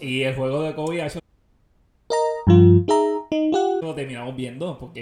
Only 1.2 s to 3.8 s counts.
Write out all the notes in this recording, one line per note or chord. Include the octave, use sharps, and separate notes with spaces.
A#4 D#5 A#5
G2 F3 F4
D#4 G#4 E5 A#5
D#4
F4 G4 F#5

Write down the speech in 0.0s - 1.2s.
Y el juego de Kobe, eso